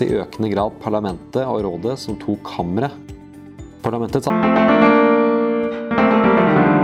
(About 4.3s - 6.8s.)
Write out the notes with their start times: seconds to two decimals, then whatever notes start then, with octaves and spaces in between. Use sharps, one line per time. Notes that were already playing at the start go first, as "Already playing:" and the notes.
Already playing: F3 A3
4.43 A3 C4
4.56 A3 C4
4.68 A#3 D4
4.82 A#3 D4
5.91 A#3
5.98 A3 C4
6.11 A3 C4
6.24 G3 A#3
6.37 F3 A3
6.46 D#3 G3
6.56 D3 F3
6.66 D#3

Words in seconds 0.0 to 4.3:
i økende grad Parlamentet og Rådet som to kamre. Parlamentets